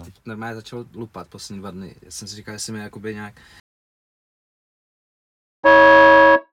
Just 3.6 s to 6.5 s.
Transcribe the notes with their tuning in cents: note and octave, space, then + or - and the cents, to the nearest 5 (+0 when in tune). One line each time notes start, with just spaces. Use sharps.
E4 -40 C#5 +0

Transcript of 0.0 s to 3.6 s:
teď normálně začal lupat poslední dva dny. Já jsem si říkal, jestli mě jakoby nějak